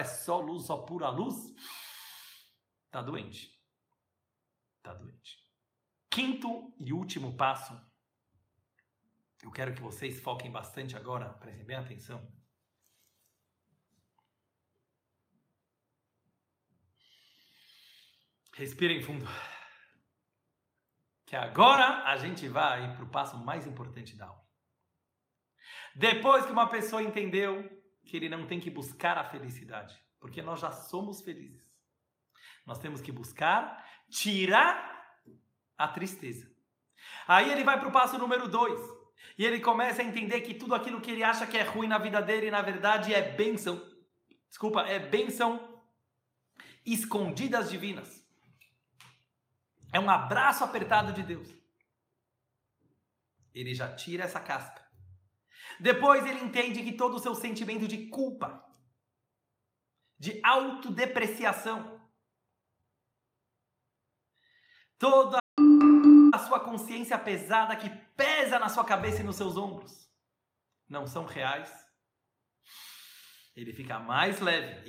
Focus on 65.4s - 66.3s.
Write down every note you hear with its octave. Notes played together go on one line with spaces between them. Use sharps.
D4
D4
D4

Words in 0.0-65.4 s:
é só luz, só pura luz, está doente. Está doente. Quinto e último passo, eu quero que vocês foquem bastante agora, prestem bem atenção. Respirem fundo que agora a gente vai para o passo mais importante da aula. Depois que uma pessoa entendeu que ele não tem que buscar a felicidade, porque nós já somos felizes. Nós temos que buscar tirar a tristeza. Aí ele vai para o passo número dois. E ele começa a entender que tudo aquilo que ele acha que é ruim na vida dele, na verdade, é bênção. Desculpa, é bênção escondidas divinas. É um abraço apertado de Deus. Ele já tira essa casca. Depois ele entende que todo o seu sentimento de culpa, de autodepreciação, toda